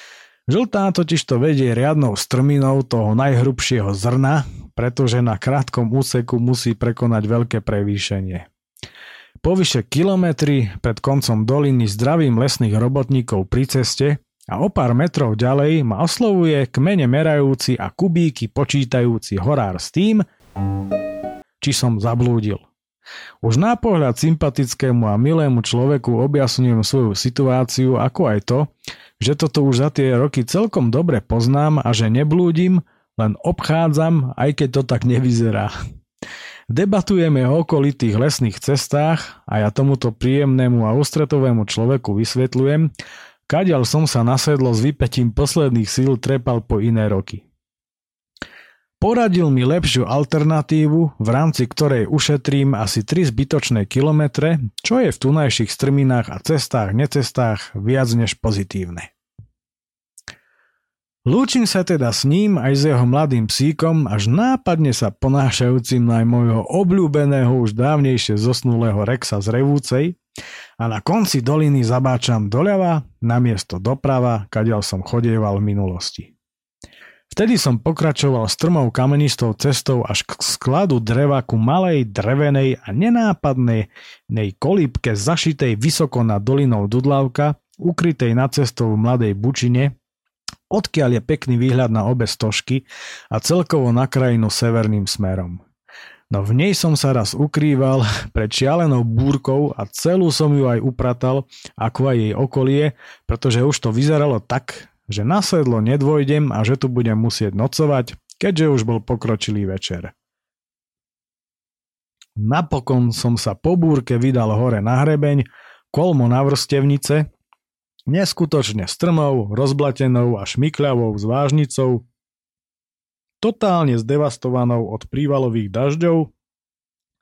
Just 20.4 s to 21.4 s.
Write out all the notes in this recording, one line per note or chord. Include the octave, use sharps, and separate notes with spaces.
G2
D#5
F#4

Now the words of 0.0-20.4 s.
Žltá totiž to vedie riadnou strminou toho najhrubšieho zrna, pretože na krátkom úseku musí prekonať veľké prevýšenie. Po vyše kilometri pred koncom doliny zdravím lesných robotníkov pri ceste a o pár metrov ďalej ma oslovuje kmene merajúci a kubíky počítajúci horár s tým,